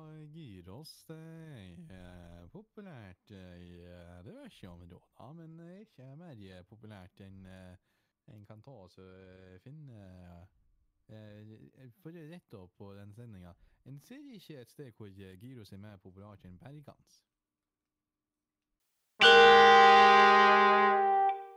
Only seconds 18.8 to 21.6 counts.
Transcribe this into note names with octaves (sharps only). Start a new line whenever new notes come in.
G#3 G4 A#4 F#6 F#7